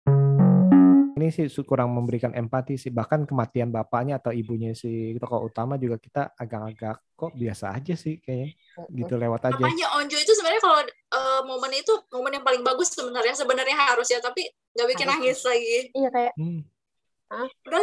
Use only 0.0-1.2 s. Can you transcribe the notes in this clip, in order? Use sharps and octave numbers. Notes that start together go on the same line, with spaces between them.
C#3
F#3
C#4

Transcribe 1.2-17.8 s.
ini sih kurang memberikan empati sih bahkan kematian bapaknya atau ibunya si tokoh utama juga kita agak-agak kok biasa aja sih kayaknya gitu lewat aja. Makanya Onjo itu sebenarnya kalau eh, momen itu momen yang paling bagus sebenarnya sebenarnya harus ya tapi nggak bikin nangis lagi. Iya kayak Hmm, Padahal